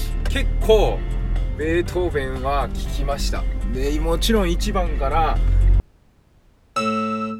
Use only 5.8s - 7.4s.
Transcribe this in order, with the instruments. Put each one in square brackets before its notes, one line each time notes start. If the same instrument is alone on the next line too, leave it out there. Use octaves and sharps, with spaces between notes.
[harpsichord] A2 [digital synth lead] E6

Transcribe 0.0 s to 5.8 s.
結構ベートーベンは聴きました。でもちろん1番から